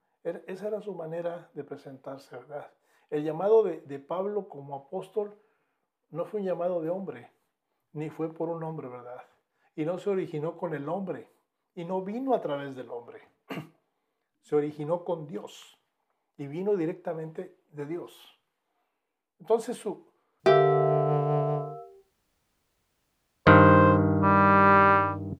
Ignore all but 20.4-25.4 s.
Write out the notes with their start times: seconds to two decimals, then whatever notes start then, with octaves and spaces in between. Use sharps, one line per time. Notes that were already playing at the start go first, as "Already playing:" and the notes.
20.46 D3 G4 A#4 E5 F5 E6
23.47 G2 D#3 C5
24.21 G3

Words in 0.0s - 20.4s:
Esa era su manera de presentarse, ¿verdad? El llamado de, Pablo como apóstol no fue un llamado de hombre, ni fue por un hombre, ¿verdad? Y no se originó con el hombre, y no vino a través del hombre, se originó con Dios y vino directamente de Dios. Entonces su,